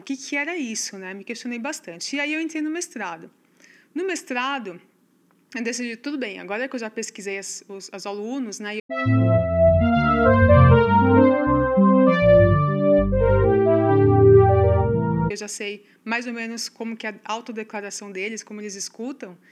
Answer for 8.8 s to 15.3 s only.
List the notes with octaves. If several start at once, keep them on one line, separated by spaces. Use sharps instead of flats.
C4 E5
A2
F3
F2
F2
G1
A#3 F5
D2 F5
E5
A#3
G1 C5
F2
D5
C3
A3 A#4
G2
C4
D4 C5
D4
C2
C4
G3
G3
F3 D5
A1
G2
D3
G3
G3
G1
G1 C5
A#4
G2
A2 G4
A2
E4
A2
D3 G4
F2
F2
A2 G4
A2 D5
A2 A#4
C2
E3
E3